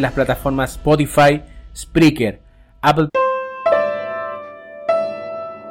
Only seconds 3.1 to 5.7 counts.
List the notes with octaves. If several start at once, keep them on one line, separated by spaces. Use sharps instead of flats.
C5
E5
D5
E5